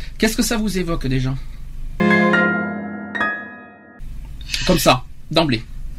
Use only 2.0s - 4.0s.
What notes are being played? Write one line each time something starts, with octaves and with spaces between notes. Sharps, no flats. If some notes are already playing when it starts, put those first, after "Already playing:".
Already playing: G#2 F3 G#3 F4 C5 G#6 C7
G#6 C7
F6 A#6
A#6
D#6 G#6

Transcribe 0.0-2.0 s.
Qu'est-ce que ça vous évoque déjà?